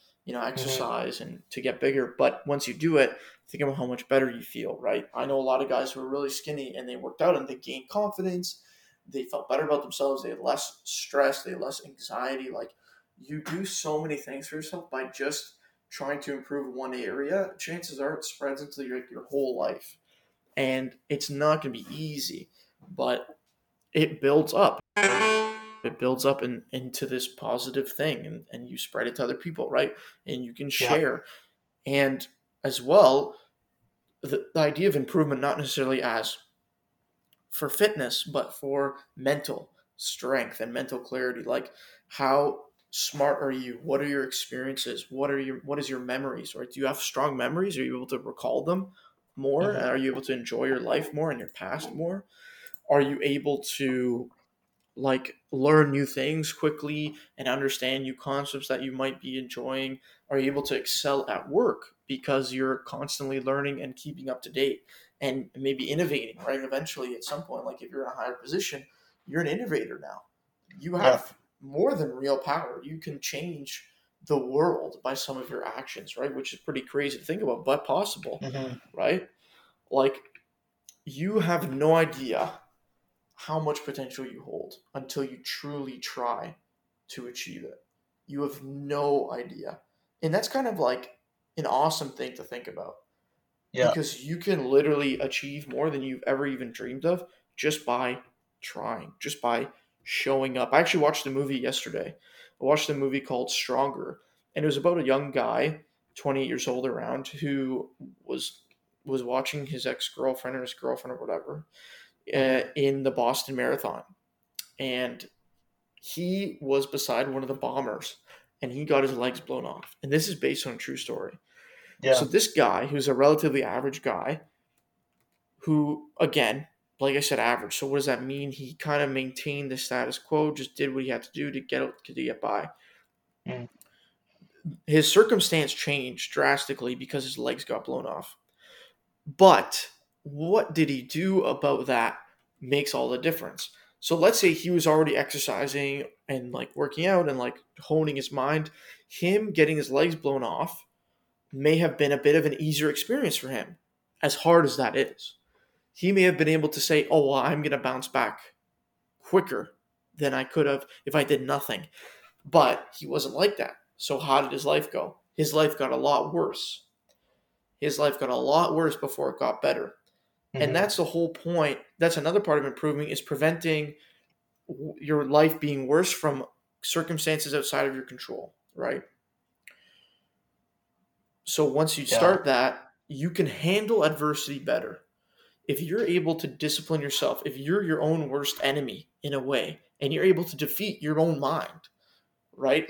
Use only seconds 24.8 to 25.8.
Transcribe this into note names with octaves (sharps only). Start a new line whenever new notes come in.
G#3
G3
B2
D4
A3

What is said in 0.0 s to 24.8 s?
you know mm-hmm. exercise and to get bigger. But once you do it, think about how much better you feel, right? I know a lot of guys who are really skinny and they worked out and they gained confidence. They felt better about themselves. They had less stress. They had less anxiety. Like you do so many things for yourself by just trying to improve one area. Chances are it spreads into your, your whole life. And it's not going to be easy, but it builds up.